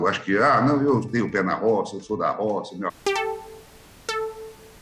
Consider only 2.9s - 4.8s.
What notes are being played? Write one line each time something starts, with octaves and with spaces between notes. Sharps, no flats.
G4
A4
A4